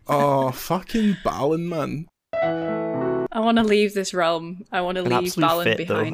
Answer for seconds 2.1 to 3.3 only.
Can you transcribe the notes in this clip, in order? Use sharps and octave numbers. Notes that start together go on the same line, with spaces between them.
E5
E3 F#5
E5
A3
C3
F#4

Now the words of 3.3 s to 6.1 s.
I want to leave this realm. I want to An leave absolute Balan fit, behind.